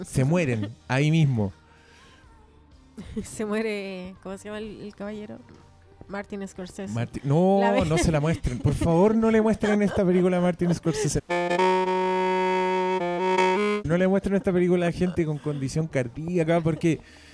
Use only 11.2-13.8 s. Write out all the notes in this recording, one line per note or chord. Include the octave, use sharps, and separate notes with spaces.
F3
F3
F#3
F#3
F3
F#3
F#3
G#3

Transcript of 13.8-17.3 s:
No le muestren esta película a gente con condición cardíaca porque